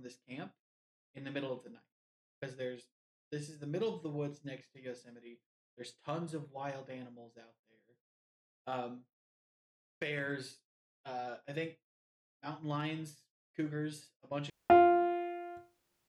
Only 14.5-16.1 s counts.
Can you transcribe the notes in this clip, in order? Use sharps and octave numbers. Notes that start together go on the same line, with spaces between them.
F4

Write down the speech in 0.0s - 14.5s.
this camp in the middle of the night because there's this is the middle of the woods next to Yosemite. There's tons of wild animals out there. Um, bears, uh, I think mountain lions, cougars, a bunch